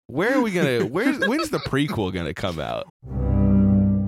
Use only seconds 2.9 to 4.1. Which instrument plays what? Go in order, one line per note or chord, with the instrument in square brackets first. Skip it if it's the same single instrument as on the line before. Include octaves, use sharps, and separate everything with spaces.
[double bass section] C2 G2 B2 G3